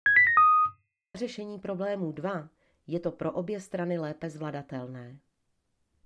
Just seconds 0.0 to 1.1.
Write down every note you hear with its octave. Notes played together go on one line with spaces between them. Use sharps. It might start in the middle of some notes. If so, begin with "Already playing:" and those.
G#6
B6
A#6
D#6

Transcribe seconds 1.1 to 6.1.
řešení problémů dva, je to pro obě strany lépe zvladatelné.